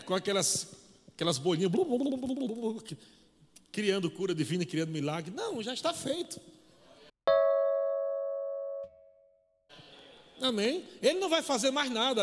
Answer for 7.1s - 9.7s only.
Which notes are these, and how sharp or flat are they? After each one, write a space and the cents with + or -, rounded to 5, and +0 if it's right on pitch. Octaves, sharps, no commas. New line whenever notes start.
C#5 +0 E5 -25